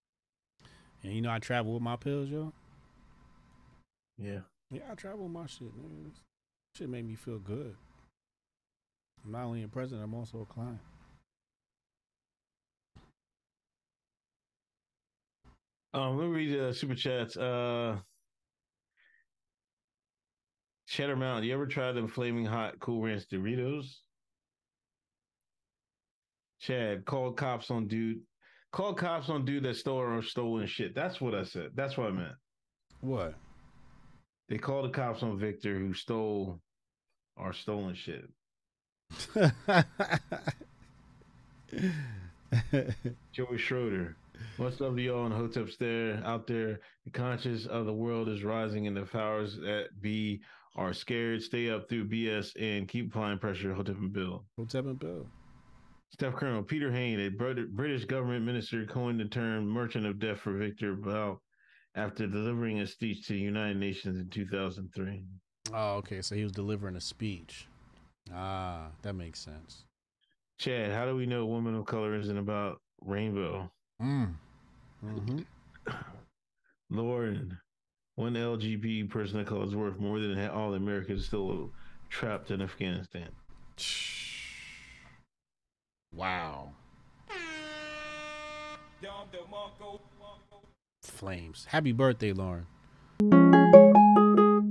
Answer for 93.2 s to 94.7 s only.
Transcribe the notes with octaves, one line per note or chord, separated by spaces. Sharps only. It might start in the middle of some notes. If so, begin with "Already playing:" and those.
Already playing: G#3
F3 C#4
G#4
G#3 C#5
G#5
G#4
G#4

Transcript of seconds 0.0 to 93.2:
and you know I travel with my pills, yo. Yeah. Yeah, I travel with my shit, man. Shit made me feel good. I'm not only a president, I'm also a client. Um, let me read the super chats. Uh, Cheddar Mountain. You ever tried them flaming hot Cool Ranch Doritos? Chad called cops on dude. Called cops on dude that stole or stolen shit. That's what I said. That's what I meant. What? They called the cops on Victor who stole or stolen shit. Joey Schroeder. What's up to y'all on Hotep's there out there? The conscience of the world is rising and the powers that be are scared. Stay up through BS and keep applying pressure. Hotep and Bill. Hotep and Bill. Steph Colonel Peter Hain, a British government minister, coined the term merchant of death for Victor Bout after delivering a speech to the United Nations in 2003. Oh, okay. So he was delivering a speech. Ah, that makes sense. Chad, how do we know woman of color isn't about rainbow? Mm. Mm-hmm. Lord, one LGBT person of color is worth more than all Americans still trapped in Afghanistan. Wow. Flames. Happy birthday, Lauren.